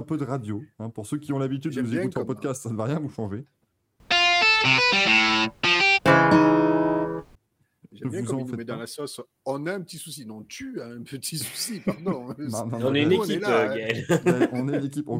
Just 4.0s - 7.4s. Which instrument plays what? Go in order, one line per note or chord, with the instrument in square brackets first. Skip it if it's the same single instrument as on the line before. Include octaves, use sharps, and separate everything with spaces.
[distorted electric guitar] F4
A4
C3
B4
G3
A2
F3
G4
[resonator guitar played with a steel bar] C#3 E3 G#3 [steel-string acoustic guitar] C5
[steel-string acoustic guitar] D#4 E4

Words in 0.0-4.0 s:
peu de radio. hein. pour ceux qui ont l'habitude de nous écouter en podcast, ça ne va rien vous changer.